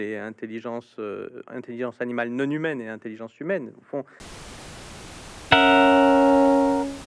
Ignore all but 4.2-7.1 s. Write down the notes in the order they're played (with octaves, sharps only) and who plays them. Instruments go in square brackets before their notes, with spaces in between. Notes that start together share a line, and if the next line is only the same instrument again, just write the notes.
[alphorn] C#4 [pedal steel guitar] A#4 E5 F#5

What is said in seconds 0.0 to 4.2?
et intelligence euh, intelligence animale non humaine et intelligence humaine. Au fond,